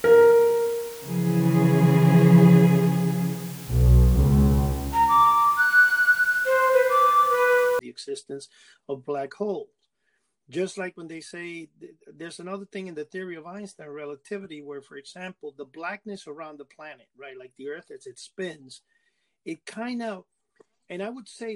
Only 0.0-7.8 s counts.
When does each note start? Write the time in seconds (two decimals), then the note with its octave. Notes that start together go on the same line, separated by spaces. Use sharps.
0.04 A#4
1.03 C#3 E3 F3 G#4
3.68 B1
4.15 C#2
4.93 A#5
5.09 D6
5.58 F#6
6.46 C5
6.74 B4
6.90 D6
7.30 B4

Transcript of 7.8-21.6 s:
the existence of black holes. Just like when they say there's another thing in the theory of Einstein relativity, where for example the blackness around the planet, right, like the Earth as it spins, it kind of and I would say